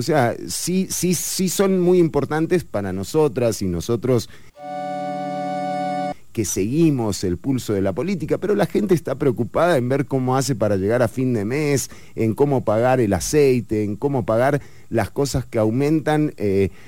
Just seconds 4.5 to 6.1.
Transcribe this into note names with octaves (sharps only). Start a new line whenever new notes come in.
D3 F#3 C#4 D5 F#5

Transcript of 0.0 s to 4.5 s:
sea, sí, sí, sí son muy importantes para nosotras y nosotros